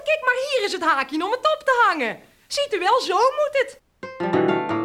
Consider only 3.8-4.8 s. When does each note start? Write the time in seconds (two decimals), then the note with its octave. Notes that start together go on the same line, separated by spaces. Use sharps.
4.03 C5
4.20 F3 G3
4.33 B2 D3 E3 G3
4.48 A3 F5
4.69 A2 A#3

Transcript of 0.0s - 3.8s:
Kijk, maar hier is het haakje om het op te hangen. Ziet u wel, zo moet het.